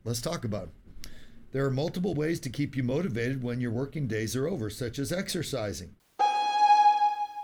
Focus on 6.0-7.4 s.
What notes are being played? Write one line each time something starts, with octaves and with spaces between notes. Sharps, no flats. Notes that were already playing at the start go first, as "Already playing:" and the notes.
G#5